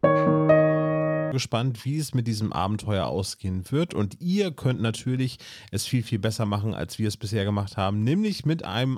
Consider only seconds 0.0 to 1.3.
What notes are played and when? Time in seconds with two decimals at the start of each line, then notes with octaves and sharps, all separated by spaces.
0.03 D#3 C#5
0.27 D#3
0.49 D#5